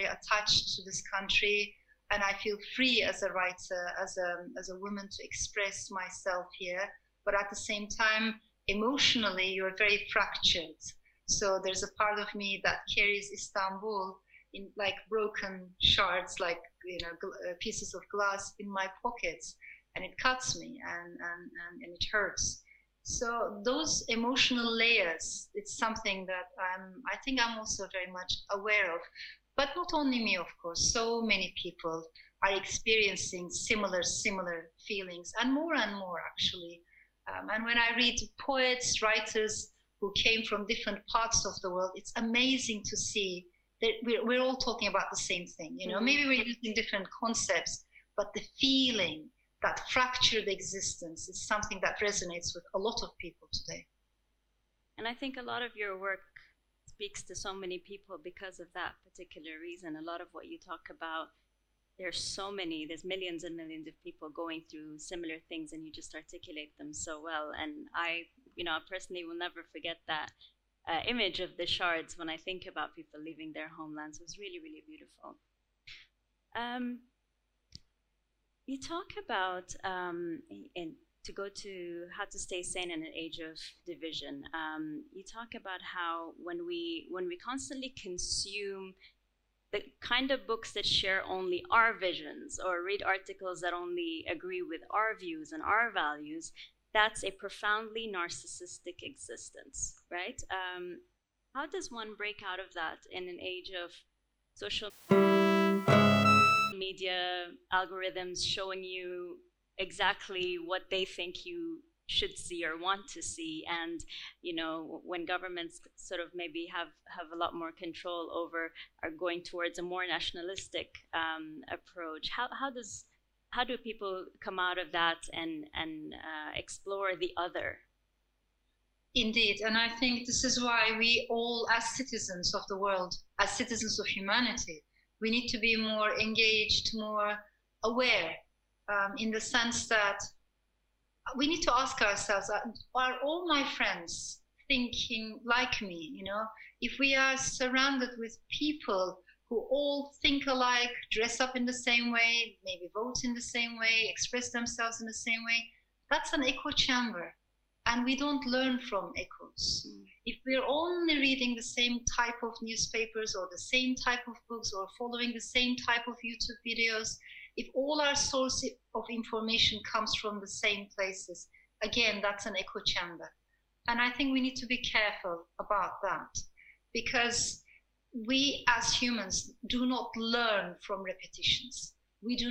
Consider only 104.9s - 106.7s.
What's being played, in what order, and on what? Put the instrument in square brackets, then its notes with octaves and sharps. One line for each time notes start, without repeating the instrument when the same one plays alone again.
[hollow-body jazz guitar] G3 [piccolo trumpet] E4
[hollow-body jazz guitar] C#2 G#2 G#3 [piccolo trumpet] E5
[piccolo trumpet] E6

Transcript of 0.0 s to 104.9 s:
attached to this country and I feel free as a writer, as a as a woman to express myself here. But at the same time, emotionally, you're very fractured. So there's a part of me that carries Istanbul in like broken shards, like you know uh, pieces of glass in my pockets, and it cuts me and and and, and it hurts. So those emotional layers, it's something that I'm, I think I'm also very much aware of. But not only me, of course, so many people are experiencing similar, similar feelings, and more and more actually. Um, and when I read poets, writers who came from different parts of the world, it's amazing to see that we're, we're all talking about the same thing. You know, mm-hmm. maybe we're using different concepts, but the feeling, that fractured existence is something that resonates with a lot of people today. And I think a lot of your work speaks to so many people because of that particular reason. A lot of what you talk about, there's so many, there's millions and millions of people going through similar things, and you just articulate them so well. And I, you know, I personally will never forget that uh, image of the shards when I think about people leaving their homelands. It was really, really beautiful. Um, you talk about um, in, to go to how to stay sane in an age of division. Um, you talk about how when we when we constantly consume the kind of books that share only our visions or read articles that only agree with our views and our values, that's a profoundly narcissistic existence, right? Um, how does one break out of that in an age of social